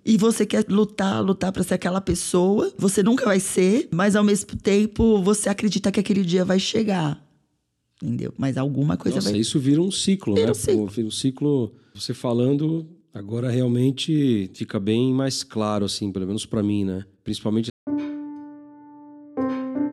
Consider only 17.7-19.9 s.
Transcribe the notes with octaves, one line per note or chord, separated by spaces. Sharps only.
D4
C4
D4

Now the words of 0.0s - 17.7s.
E você quer lutar, lutar para ser aquela pessoa. Você nunca vai ser, mas ao mesmo tempo você acredita que aquele dia vai chegar. Entendeu? Mas alguma coisa Nossa, vai. Isso vira um ciclo, vira né? Um ciclo. Vira um ciclo. Você falando, agora realmente fica bem mais claro, assim, pelo menos para mim, né? Principalmente